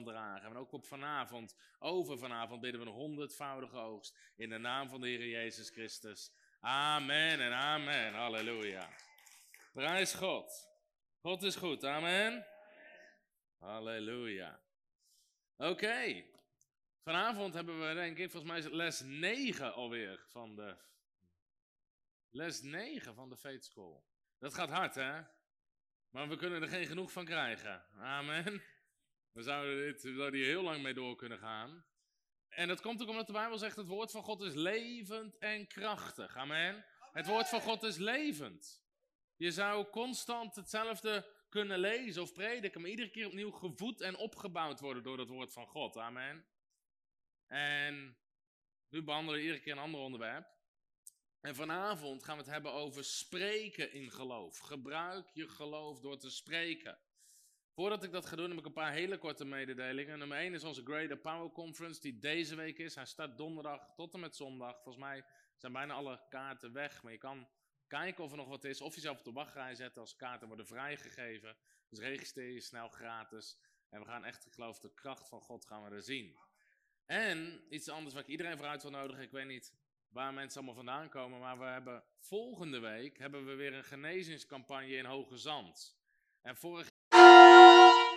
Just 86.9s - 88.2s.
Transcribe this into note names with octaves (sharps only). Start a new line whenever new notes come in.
F4 A#4 F#5 A#5 B5